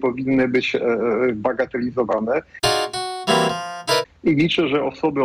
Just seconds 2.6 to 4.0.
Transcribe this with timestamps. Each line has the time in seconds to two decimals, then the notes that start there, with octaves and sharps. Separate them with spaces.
2.63 D#4 F4 F#4 G#4 D5 D#5
2.94 F#4
3.27 E3 F#3 G3 A#3 C4 E4
3.50 F3
3.88 D#4 E4 A#4 B4 D5 D#5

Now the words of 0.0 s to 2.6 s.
powinny być bagatelizowane